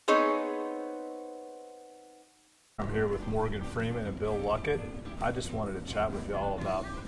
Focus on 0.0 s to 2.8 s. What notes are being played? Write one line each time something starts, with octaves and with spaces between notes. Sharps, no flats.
B3 C4 D#4 G#4 C#5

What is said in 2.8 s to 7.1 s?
I'm here with Morgan Freeman and Bill Luckett. I just wanted to chat with y'all about